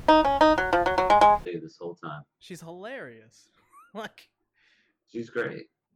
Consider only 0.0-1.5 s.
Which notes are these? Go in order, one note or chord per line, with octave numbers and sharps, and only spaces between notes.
D#4
C#4
D#4
F#3
F3
F#3
F#3
G#3
G#3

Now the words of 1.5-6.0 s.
you this whole time. she's hilarious. like She's great.